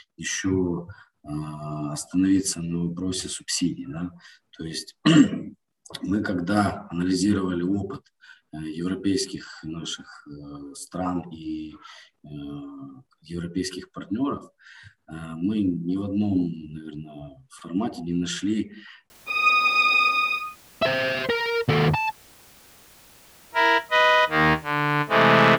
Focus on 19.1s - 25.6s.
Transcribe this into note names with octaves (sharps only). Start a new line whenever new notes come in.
D#6
C5 E5
A#4
D#2 A4
A5
E4 A#4
B4 D#5
D#2 D#3 A#3
D3
C3 E3 G#3 A3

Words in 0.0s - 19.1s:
еще э, остановиться на вопросе субсидий. Да? То есть мы, когда анализировали опыт э, европейских наших э, стран и э, европейских партнеров, мы ни в одном, наверное, формате не нашли